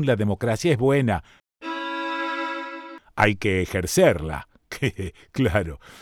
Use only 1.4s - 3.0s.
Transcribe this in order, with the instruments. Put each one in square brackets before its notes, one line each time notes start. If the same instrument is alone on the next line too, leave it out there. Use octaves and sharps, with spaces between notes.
[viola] C#4 E4